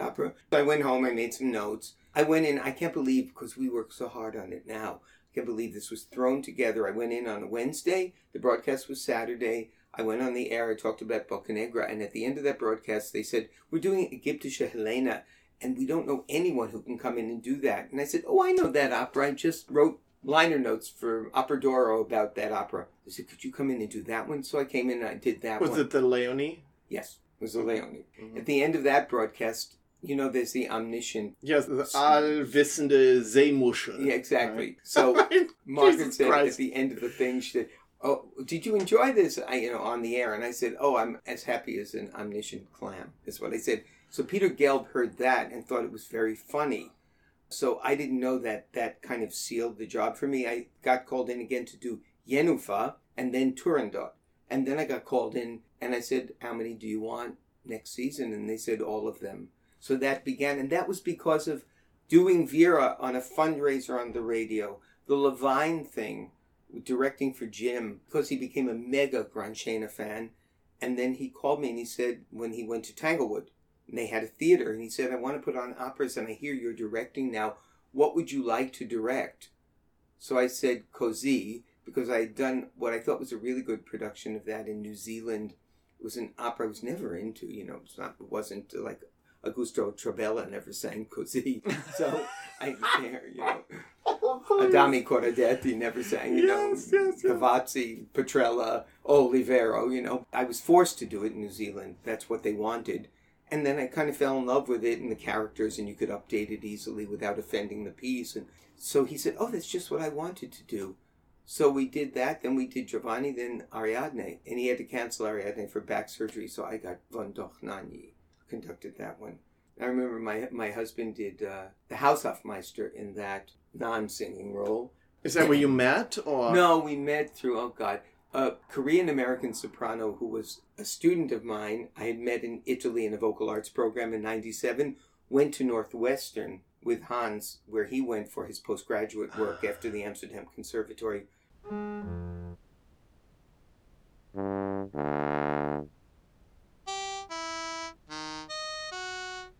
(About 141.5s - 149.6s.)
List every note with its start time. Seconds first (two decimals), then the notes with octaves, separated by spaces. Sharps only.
141.65 G#3
142.05 F2
144.35 G2
144.94 D2
146.87 G4
147.31 E4
148.10 D#3
148.50 D#5
148.92 F#4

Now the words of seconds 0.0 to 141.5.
opera. So I went home, I made some notes. I went in, I can't believe, because we work so hard on it now, I can't believe this was thrown together. I went in on a Wednesday, the broadcast was Saturday. I went on the air, I talked about Boccanegra, and at the end of that broadcast, they said, We're doing Egyptische Helena, and we don't know anyone who can come in and do that. And I said, Oh, I know that opera. I just wrote liner notes for Opera d'Oro about that opera. They said, Could you come in and do that one? So I came in and I did that Was one. it the Leonie? Yes, it was the Leonie. Mm-hmm. At the end of that broadcast, you know, there's the omniscient. Yes, the allwissende Seemuschel. Yeah, exactly. Right. So Margaret Jesus said Christ. at the end of the thing, she said, "Oh, did you enjoy this?" I, you know, on the air, and I said, "Oh, I'm as happy as an omniscient clam." Is what I said. So Peter Gelb heard that and thought it was very funny. So I didn't know that that kind of sealed the job for me. I got called in again to do Jenufa and then Turandot. And then I got called in and I said, How many do you want next season? And they said, All of them. So that began. And that was because of doing Vera on a fundraiser on the radio. The Levine thing, directing for Jim, because he became a mega Gran Scena fan. And then he called me and he said, when he went to Tanglewood, and they had a theater, and he said, I want to put on operas, and I hear you're directing now. What would you like to direct? So I said Così, because I had done what I thought was a really good production of that in New Zealand. It was an opera I was never into, you know, not, it wasn't like Augusta Oltrabella never sang Così. So I didn't care, you know. Adami Corradetti never sang, you know. Cavazzi, Petrella, Olivero, you know. I was forced to do it in New Zealand. That's what they wanted. And then I kind of fell in love with it and the characters, and you could update it easily without offending the piece. And so he said, Oh, that's just what I wanted to do. So we did that, then we did Giovanni, then Ariadne. And he had to cancel Ariadne for back surgery, so I got Von Dohnányi, conducted that one. I remember my my husband did uh, the Haushofmeister in that non-singing role. Is that where you met, or No, we met through, oh God, a Korean American soprano who was a student of mine. I had met in Italy in a vocal arts program in 97, went to Northwestern with Hans, where he went for his postgraduate work after the Amsterdam Conservatory.